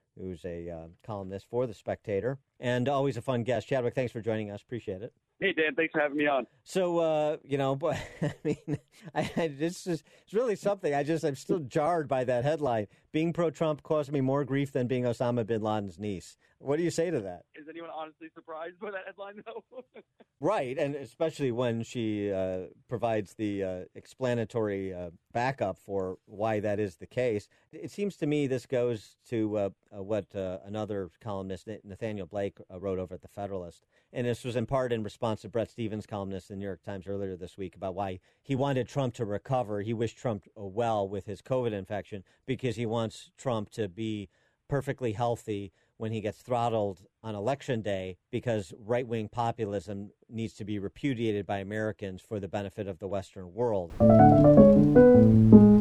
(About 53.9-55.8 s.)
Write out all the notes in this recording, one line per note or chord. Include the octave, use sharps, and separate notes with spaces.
A2 D5
E5
D3 F#5
E5
D3
D5
G#3 C#5
D3
B3 B4
A2
A2
G#3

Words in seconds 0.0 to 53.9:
who's a uh, columnist for The Spectator and always a fun guest. Chadwick, thanks for joining us. Appreciate it. Hey Dan, thanks for having me on. So uh, you know, but I mean, I, I this is it's really something. I just I'm still jarred by that headline. Being pro-Trump caused me more grief than being Osama bin Laden's niece. What do you say to that? Is anyone honestly surprised by that headline though? Right, and especially when she uh, provides the uh, explanatory uh, backup for why that is the case. It seems to me this goes to uh, uh, what uh, another columnist, Nathaniel Blake, wrote over at the Federalist, and this was in part in response to Bret Stephens' columnist in the New York Times earlier this week about why he wanted Trump to recover. He wished Trump well with his COVID infection because he wants Trump to be perfectly healthy when he gets throttled on election day because right wing populism needs to be repudiated by Americans for the benefit of the Western world.